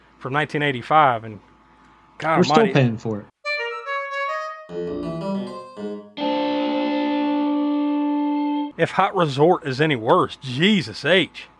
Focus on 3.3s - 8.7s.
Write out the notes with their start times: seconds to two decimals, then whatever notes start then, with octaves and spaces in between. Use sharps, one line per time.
3.44 D5
3.58 A#4
3.70 E6
3.85 C#5
4.10 C#5
4.27 D#5
4.69 F2
4.88 A#1
5.03 E3
5.21 G3
5.35 B2
5.47 C5
5.77 G#2
6.18 D4 C5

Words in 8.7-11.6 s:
if Hot Resort is any worse, Jesus H.